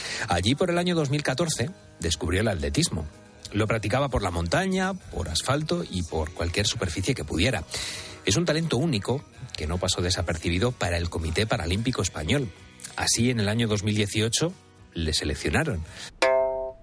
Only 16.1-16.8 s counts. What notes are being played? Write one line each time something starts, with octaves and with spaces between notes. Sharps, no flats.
C3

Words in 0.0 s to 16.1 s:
Allí por el año 2014 descubrió el atletismo. Lo practicaba por la montaña, por asfalto y por cualquier superficie que pudiera. Es un talento único que no pasó desapercibido para el Comité Paralímpico Español. Así, en el año 2018 le seleccionaron